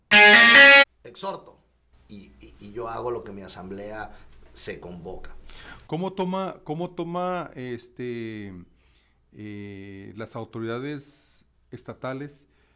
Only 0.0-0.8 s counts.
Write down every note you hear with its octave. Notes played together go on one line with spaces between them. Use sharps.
G#3
A#3
C#4